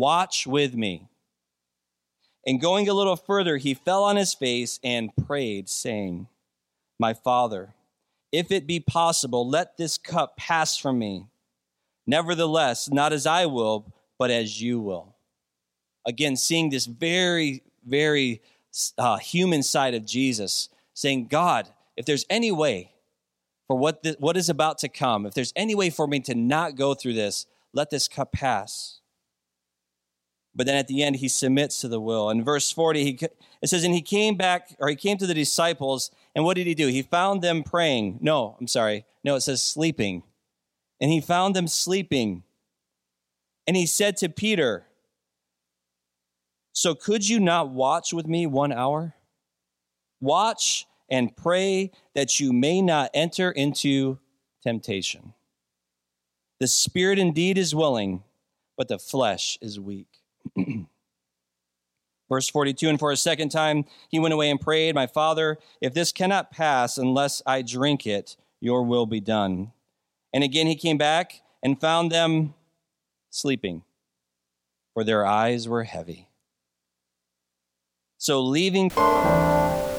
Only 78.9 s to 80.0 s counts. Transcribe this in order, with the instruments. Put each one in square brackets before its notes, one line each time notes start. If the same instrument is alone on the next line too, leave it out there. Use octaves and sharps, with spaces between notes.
[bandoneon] A3 D4 [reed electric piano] A#4 C#5 [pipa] C6
[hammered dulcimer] G3 C4
[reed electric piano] D2 E3 G5